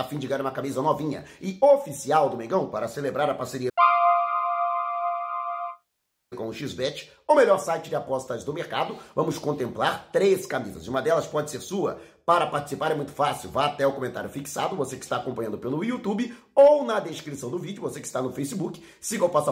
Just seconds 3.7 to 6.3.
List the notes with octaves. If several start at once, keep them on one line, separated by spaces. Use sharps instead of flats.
F5 C6 D6 D#6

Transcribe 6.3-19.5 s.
com o XBET, o melhor site de apostas do mercado. Vamos contemplar três camisas. Uma delas pode ser sua. Para participar é muito fácil, vá até o comentário fixado, você que está acompanhando pelo YouTube, ou na descrição do vídeo, você que está no Facebook, siga o passo a